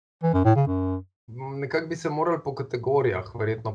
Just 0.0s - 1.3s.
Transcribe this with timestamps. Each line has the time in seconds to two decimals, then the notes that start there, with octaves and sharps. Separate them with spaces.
0.23 E3
0.34 F#2
0.45 A2
0.55 C#3
0.66 F#2